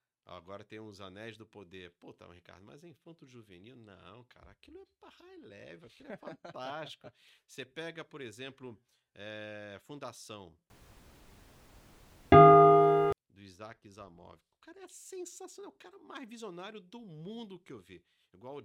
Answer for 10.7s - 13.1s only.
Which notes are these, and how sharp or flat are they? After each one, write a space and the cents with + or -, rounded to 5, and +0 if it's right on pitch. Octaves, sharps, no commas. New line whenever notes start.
D#3 +0 G#4 -35 F5 -15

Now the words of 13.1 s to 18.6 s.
do Isaac Zamov. O cara é sensacional, o cara mais visionário do mundo que eu vi igual o